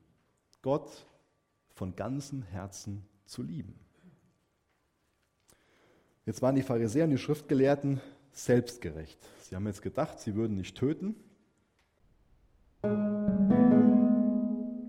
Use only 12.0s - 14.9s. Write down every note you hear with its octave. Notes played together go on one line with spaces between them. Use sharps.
G#3
G3
E3 A3 B3
G#3